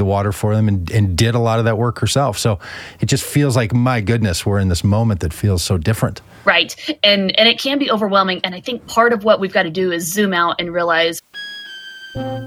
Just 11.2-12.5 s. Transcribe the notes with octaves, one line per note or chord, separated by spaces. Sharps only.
G#6
G6
A#2 B3 C4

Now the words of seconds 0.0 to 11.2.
water for them and, and did a lot of that work herself. So it just feels like, my goodness, we're in this moment that feels so different. Right. And and it can be overwhelming. And I think part of what we've got to do is zoom out and realize